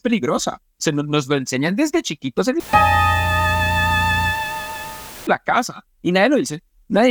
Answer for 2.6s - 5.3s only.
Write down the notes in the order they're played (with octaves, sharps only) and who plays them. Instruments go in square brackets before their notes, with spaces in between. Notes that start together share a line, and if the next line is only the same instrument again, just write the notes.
[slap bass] A#1 F2 A#3 [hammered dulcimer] D#5 [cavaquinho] G#5 [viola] A5